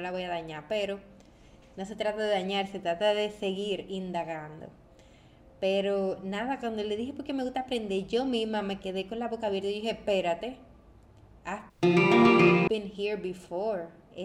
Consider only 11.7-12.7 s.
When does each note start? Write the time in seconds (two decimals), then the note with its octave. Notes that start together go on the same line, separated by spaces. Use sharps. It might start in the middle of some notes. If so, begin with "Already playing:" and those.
11.83 F3
11.97 G3
12.11 A#3
12.25 G3
12.39 F3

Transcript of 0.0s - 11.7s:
la voy a dañar, pero no se trata de dañar, se trata de seguir indagando. Pero nada, cuando le dije porque me gusta aprender, yo misma me quedé con la boca abierta y dije, espérate, I've